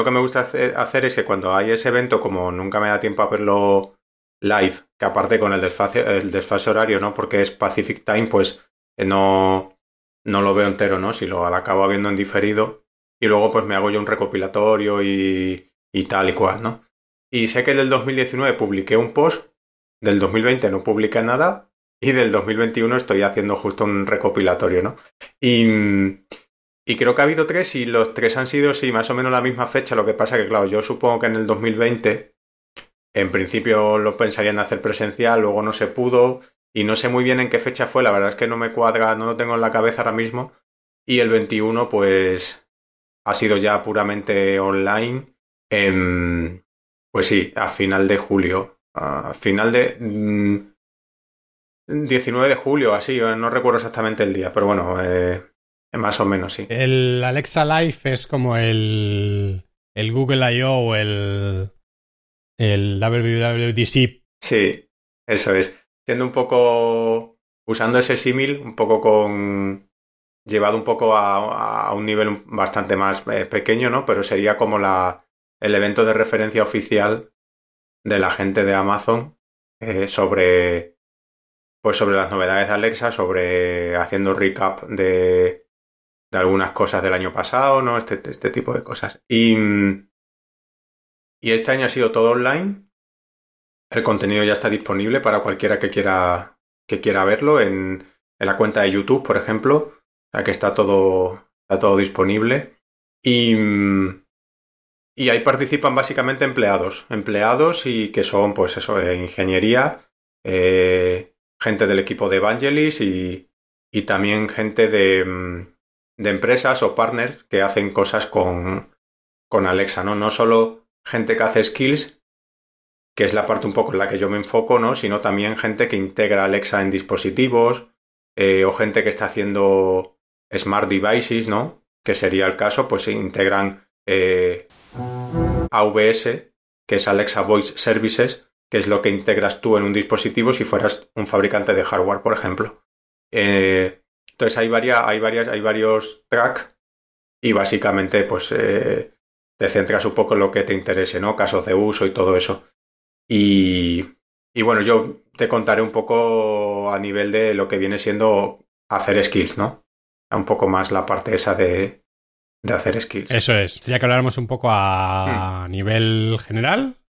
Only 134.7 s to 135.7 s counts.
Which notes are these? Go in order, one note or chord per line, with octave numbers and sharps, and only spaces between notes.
B2
F#1 C2 B2 E3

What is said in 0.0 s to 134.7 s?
que me gusta hace- hacer es que cuando hay ese evento, como nunca me da tiempo a verlo live, que aparte con el desfase, el desfase horario, ¿no? Porque es Pacific Time, pues eh, no, no lo veo entero, ¿no? Si lo acabo viendo en diferido. Y luego pues me hago yo un recopilatorio y, y tal y cual, ¿no? Y sé que del 2019 publiqué un post, del 2020 no publiqué nada y del 2021 estoy haciendo justo un recopilatorio, ¿no? Y, y creo que ha habido tres y los tres han sido, sí, más o menos la misma fecha. Lo que pasa que, claro, yo supongo que en el 2020 en principio lo pensarían hacer presencial, luego no se pudo y no sé muy bien en qué fecha fue, la verdad es que no me cuadra, no lo tengo en la cabeza ahora mismo. Y el 21 pues ha sido ya puramente online, en, pues sí, a final de julio, a final de mm, 19 de julio, así, no recuerdo exactamente el día, pero bueno, eh, más o menos sí. El Alexa Live es como el, el Google I.O. o el, el WWDC. Sí, eso es. Siendo un poco, usando ese símil, un poco con, llevado un poco a, un nivel bastante más eh, pequeño, ¿no? Pero sería como la, el evento de referencia oficial de la gente de Amazon eh, sobre, pues sobre las novedades de Alexa, sobre haciendo recap de, de algunas cosas del año pasado, ¿no? Este, este tipo de cosas. Y, y este año ha sido todo online. El contenido ya está disponible para cualquiera que quiera, que quiera verlo en, en la cuenta de YouTube, por ejemplo. O sea que está todo, está todo disponible. Y, y ahí participan básicamente empleados. Empleados y que son, pues eso, eh, ingeniería, eh, gente del equipo de Evangelis y, y también gente de, de empresas o partners que hacen cosas con, con Alexa, ¿no? No solo gente que hace skills, que es la parte un poco en la que yo me enfoco, ¿no? Sino también gente que integra Alexa en dispositivos, eh, o gente que está haciendo smart devices, ¿no? Que sería el caso, pues se integran eh,